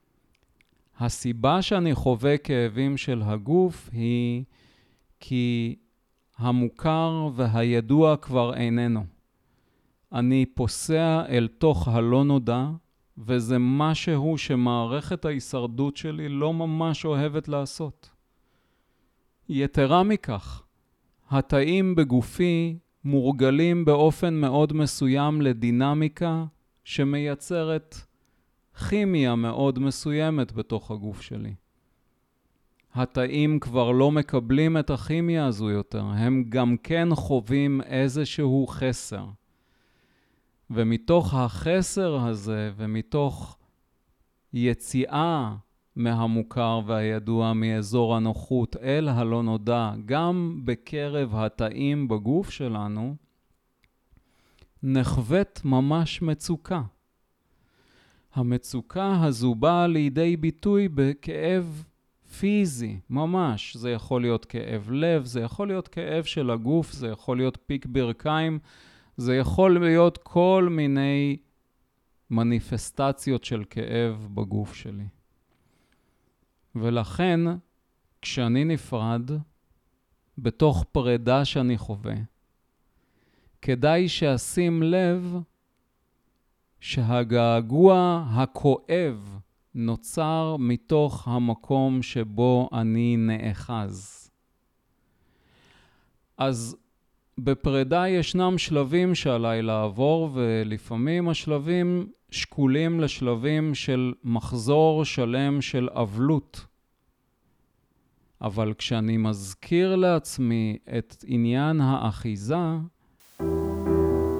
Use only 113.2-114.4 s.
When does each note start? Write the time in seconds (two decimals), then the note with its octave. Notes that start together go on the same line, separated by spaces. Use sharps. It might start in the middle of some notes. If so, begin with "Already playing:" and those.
113.39 E2 E4 G4
113.63 G3
113.86 E2 E4 G4
114.10 B2